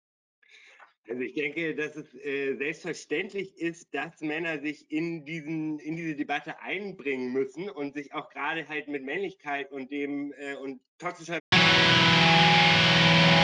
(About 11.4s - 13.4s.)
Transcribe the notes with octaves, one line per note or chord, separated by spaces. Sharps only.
E3 F#3